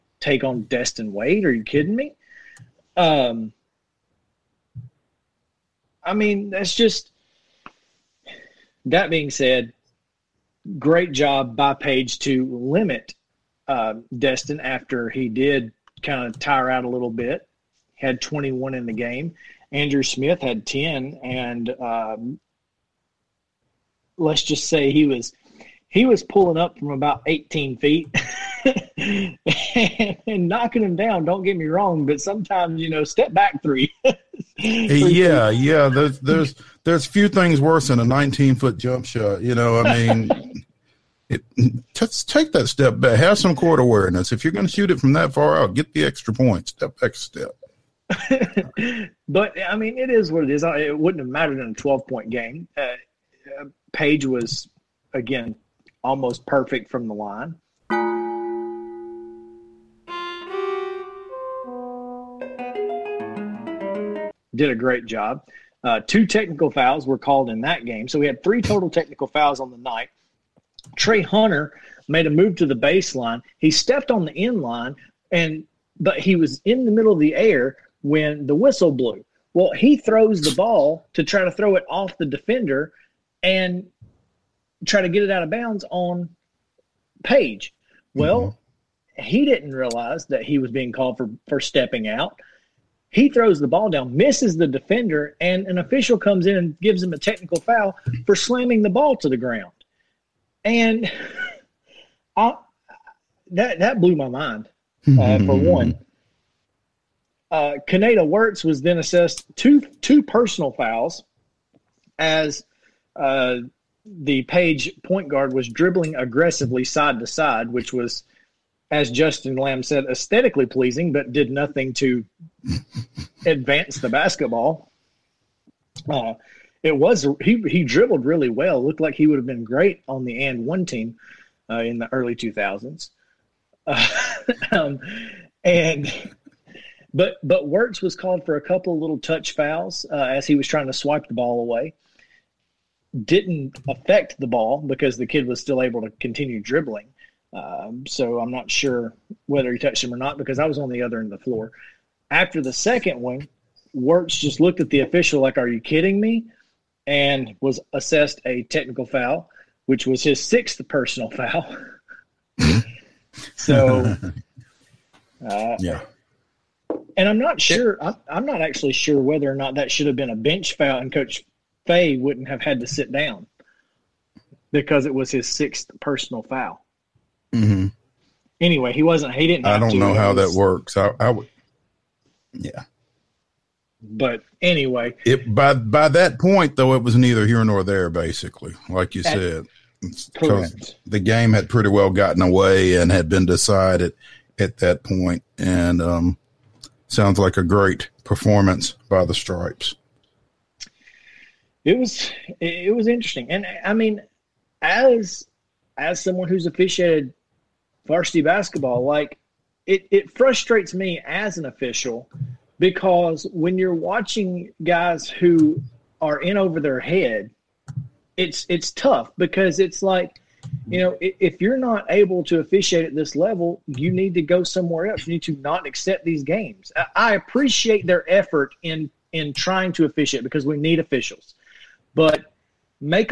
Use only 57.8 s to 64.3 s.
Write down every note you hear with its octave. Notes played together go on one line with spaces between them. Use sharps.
A3 F4 G#5 F#6
F4
F#4 G4
C5
B3
C5
B3
G#4
F5
G#4
A2
G#3
A#2
E4
G3
G#3
D#4